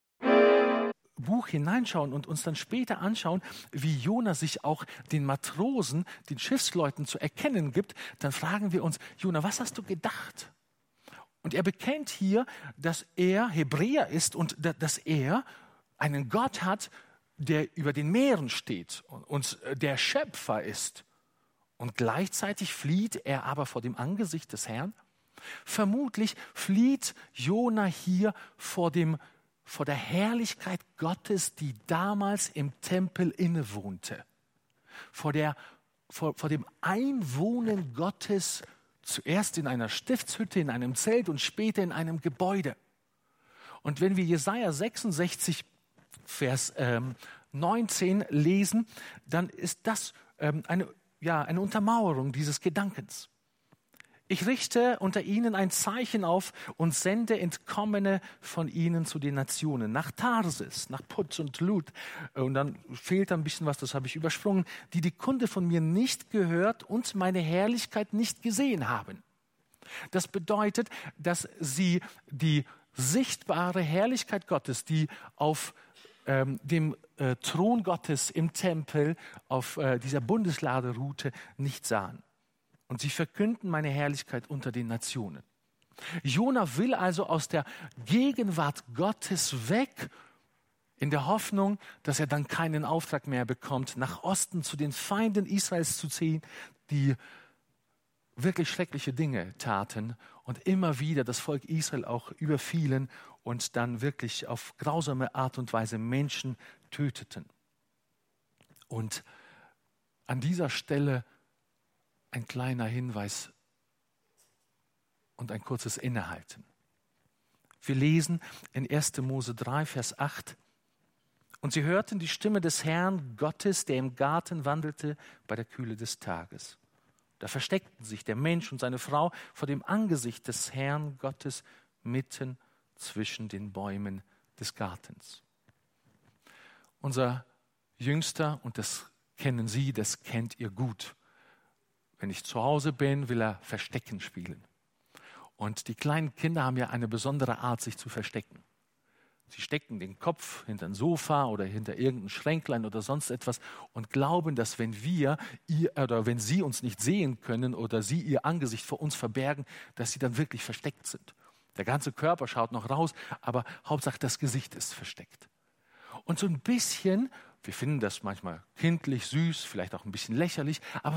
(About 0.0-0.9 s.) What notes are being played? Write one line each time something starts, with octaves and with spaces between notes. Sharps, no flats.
A#3 C4 E4 G#4 D5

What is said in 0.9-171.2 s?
Buch hineinschauen und uns dann später anschauen, wie Jona sich auch den Matrosen, den Schiffsleuten zu erkennen gibt, dann fragen wir uns, Jona, was hast du gedacht? Und er bekennt hier, dass er Hebräer ist und dass er einen Gott hat, der über den Meeren steht und der Schöpfer ist. Und gleichzeitig flieht er aber vor dem Angesicht des Herrn. Vermutlich flieht Jona hier vor dem vor der Herrlichkeit Gottes, die damals im Tempel innewohnte. Vor der vor, vor dem Einwohnen Gottes zuerst in einer Stiftshütte, in einem Zelt und später in einem Gebäude. Und wenn wir Jesaja 66 Vers ähm, 19 lesen, dann ist das ähm, eine ja, eine Untermauerung dieses Gedankens. Ich richte unter ihnen ein Zeichen auf und sende Entkommene von ihnen zu den Nationen, nach Tarsis, nach Putz und Lut. Und dann fehlt ein bisschen was, das habe ich übersprungen, die die Kunde von mir nicht gehört und meine Herrlichkeit nicht gesehen haben. Das bedeutet, dass sie die sichtbare Herrlichkeit Gottes, die auf ähm, dem äh, Thron Gottes im Tempel auf äh, dieser Bundesladeroute nicht sahen. Und sie verkünden meine Herrlichkeit unter den Nationen. Jona will also aus der Gegenwart Gottes weg, in der Hoffnung, dass er dann keinen Auftrag mehr bekommt, nach Osten zu den Feinden Israels zu ziehen, die wirklich schreckliche Dinge taten und immer wieder das Volk Israel auch überfielen und dann wirklich auf grausame Art und Weise Menschen töteten. Und an dieser Stelle ein kleiner Hinweis und ein kurzes Innehalten. Wir lesen in 1. Mose 3, Vers 8, und sie hörten die Stimme des Herrn Gottes, der im Garten wandelte bei der Kühle des Tages. Da versteckten sich der Mensch und seine Frau vor dem Angesicht des Herrn Gottes mitten zwischen den Bäumen des Gartens. Unser Jüngster, und das kennen Sie, das kennt ihr gut. Wenn ich zu Hause bin, will er Verstecken spielen. Und die kleinen Kinder haben ja eine besondere Art, sich zu verstecken. Sie stecken den Kopf hinter ein Sofa oder hinter irgendein Schränklein oder sonst etwas und glauben, dass wenn wir ihr oder wenn sie uns nicht sehen können oder sie ihr Angesicht vor uns verbergen, dass sie dann wirklich versteckt sind. Der ganze Körper schaut noch raus, aber Hauptsache das Gesicht ist versteckt. Und so ein bisschen, wir finden das manchmal kindlich, süß, vielleicht auch ein bisschen lächerlich, aber